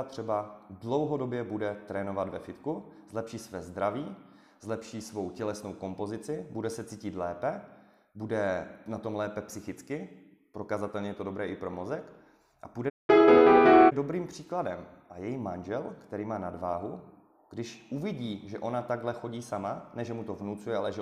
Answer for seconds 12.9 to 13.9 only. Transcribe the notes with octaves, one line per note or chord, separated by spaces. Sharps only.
E4 G#4
B3 G#4
B3 G4
E4 F#4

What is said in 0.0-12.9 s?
třeba dlouhodobě bude trénovat ve fitku, zlepší své zdraví, zlepší svou tělesnou kompozici, bude se cítit lépe, bude na tom lépe psychicky, prokazatelně je to dobré i pro mozek, a půjde